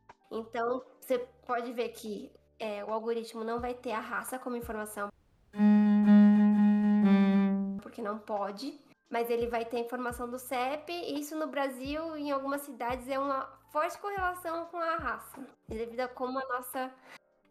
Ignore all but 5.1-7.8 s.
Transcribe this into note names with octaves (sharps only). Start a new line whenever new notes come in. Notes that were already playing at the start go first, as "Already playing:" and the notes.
G#3
G#3
G#3
G3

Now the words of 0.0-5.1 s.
Então, você pode ver que é, o algoritmo não vai ter a raça como informação,